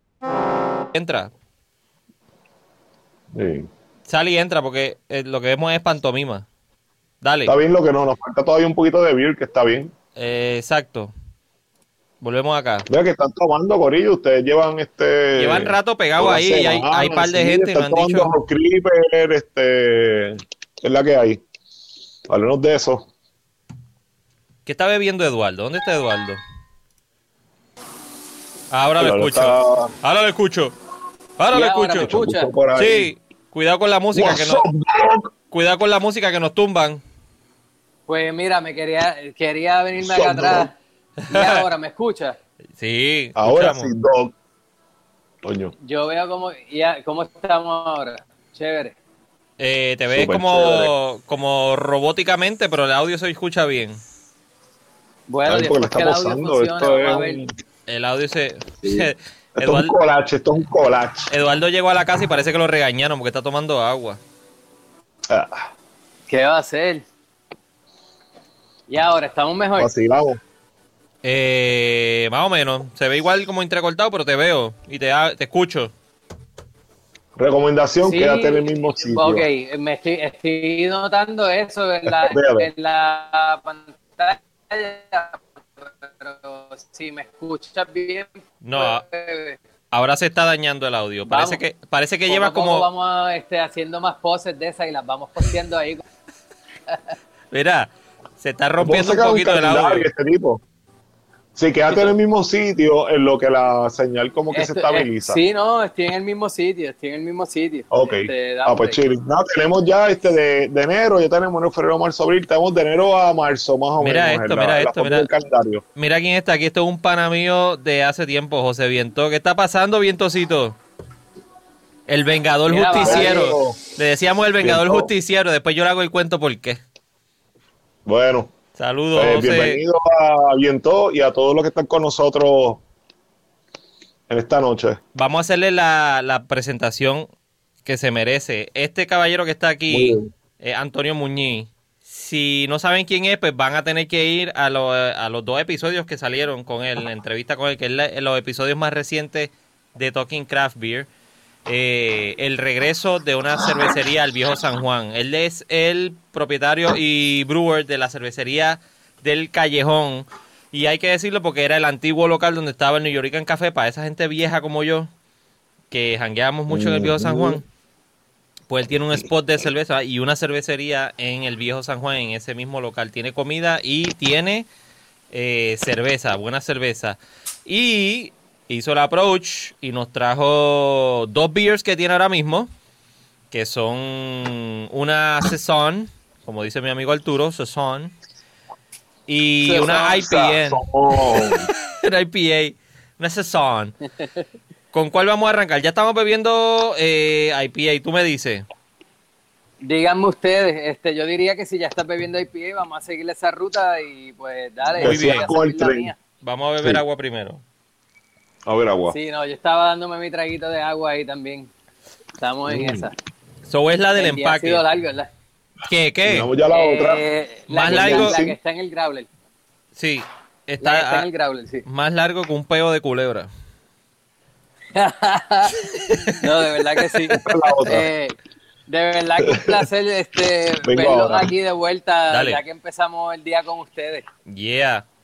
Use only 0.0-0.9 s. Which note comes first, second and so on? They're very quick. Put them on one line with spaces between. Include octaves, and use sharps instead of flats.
C4 E3 C#3 G3 F#3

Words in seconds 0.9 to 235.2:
entra. Sí. Sale y entra porque eh, lo que vemos es pantomima. Dale. Está bien lo que no, nos falta todavía un poquito de beer, que está bien. Eh, exacto. Volvemos acá. Mira que están tomando, Corillo. Ustedes llevan este. Llevan rato pegado ahí y hay, hay par de sí, gente y me están han tomando dicho. Creeper, este. Es la que hay. Háblenos de eso. ¿Qué está bebiendo Eduardo? ¿Dónde está Eduardo? Ahora lo escucho. está- Ahora lo escucho. Ahora lo escucho. me escucha. Sí, cuidado con la música que nos, cuidado con la música que nos tumban. Pues mira, me quería, quería venirme acá atrás. Y ahora, ¿me escucha? Sí, Ahora escuchamos. sí, dog. Coño. Yo veo cómo, ya, cómo estamos ahora. Chévere. Eh, te ves como, como robóticamente, pero el audio se escucha bien. Bueno, Ay, porque después le que el está audio pasando. funcione, Esto vamos a es ver. un- El audio se... Esto es un Eduardo, collage, esto es un collage. Eduardo llegó a la casa y parece que lo regañaron porque está tomando agua. Ah, ¿Qué va a hacer? Y ahora, ¿estamos mejor? Eh, más o menos. Se ve igual como entrecortado, pero te veo y te, te escucho. Recomendación, Sí, quédate en el mismo sitio. Ok, me estoy, estoy notando eso en la, en la pantalla, pero si me escuchas bien, No, pues, Ahora se está dañando el audio. Parece Vamos. que, parece que lleva como... vamos este, haciendo más poses de esas y las vamos posteando ahí. Mira, Se está rompiendo un poquito el audio. Este tipo. Sí, quédate en el mismo sitio en lo que la señal como que se Esto- estabiliza. eh, sí, no, estoy en el mismo sitio, estoy en el mismo sitio. Ok. Este, ah, pues chile. No, tenemos ya este de, de enero, ya tenemos enero, febrero, marzo, abril. Tenemos de enero a marzo, más o Mira menos. esto, en la- mira en la esto, mira. calendario. Mira quién está aquí. Esto es un pana mío de hace tiempo, José Viento. ¿Qué está pasando, Vientocito? El Vengador Mira, Justiciero. Le decíamos el Vengador Viento. Justiciero. Después yo le hago el cuento por qué. Bueno, Saludos, eh, bienvenido a Viento y a todos los que están con nosotros en esta noche. Vamos a hacerle la, la presentación que se merece. Este caballero que está aquí, eh, Antonio Muñiz. Si no saben quién es, pues van a tener que ir a, lo- a los dos episodios que salieron con él, la entrevista con él, que es la- los episodios más recientes de Talking Craft Beer. Eh, el regreso de una cervecería al viejo San Juan. Él es el propietario y brewer de la cervecería del Callejón. Y hay que decirlo porque era el antiguo local donde estaba el New York Café para esa gente vieja como yo, que jangueamos mucho en el viejo San Juan. Pues él tiene un spot de cerveza y una cervecería en el viejo San Juan, en ese mismo local. Tiene comida y tiene eh, cerveza, buena cerveza. Y hizo el approach y nos trajo dos beers que tiene ahora mismo, que son una Saison, como dice mi amigo Arturo, Saison, y Saison, una IPA. Una IPA, una Saison. ¿Con cuál vamos a arrancar? Ya estamos bebiendo eh, IPA, tú me dices. Díganme ustedes, este, yo diría que si ya estás bebiendo IPA, vamos a seguir esa ruta y pues dale. Muy bien. Vamos a beber Sí. agua primero. A ver, agua. Sí, no, yo estaba dándome mi traguito de agua ahí también. Estamos en Mm. esa. So es la del El día ha empaque. sido largo, ¿verdad? ¿Qué? ¿Qué? Tenemos ya la otra. Eh, la Más que- largo. La, que está en el growler. Sí, La que está, en el growler, sí. más largo que un peo de culebra. No, de verdad que sí. la otra. Eh, de verdad que un placer este, Vengo verlos ahora. aquí de vuelta, Dale. ya que empezamos el día con ustedes. Yeah.